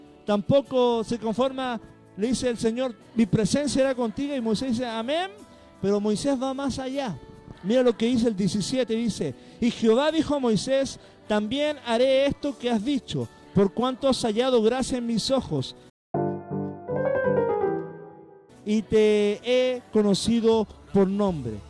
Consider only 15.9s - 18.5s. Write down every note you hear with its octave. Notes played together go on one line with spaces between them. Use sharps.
G2 D3 F4
G2 D3
G2 D3 B4
C5
C#5
C5
G2 D3 B4
A#4
G#4
E3 G4